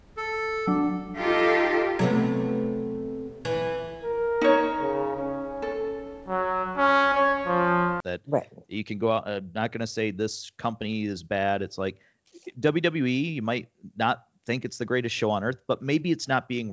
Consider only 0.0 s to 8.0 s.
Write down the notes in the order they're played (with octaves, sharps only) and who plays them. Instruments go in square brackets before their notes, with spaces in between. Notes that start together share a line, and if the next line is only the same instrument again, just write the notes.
[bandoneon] A4
[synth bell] F#3 D4
[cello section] D#4 F4 G4 A4
[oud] C3 A3 B3 [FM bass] F#3
[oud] E3
[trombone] A#4
[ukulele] D#4 C#5
[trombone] C#3
C#4
[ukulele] A4
[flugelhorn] F#3
C#4
C#5
F3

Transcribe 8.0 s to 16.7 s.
That right. you can go out. I'm not going to say this company is bad. It's like WWE. You might not think it's the greatest show on earth, but maybe it's not being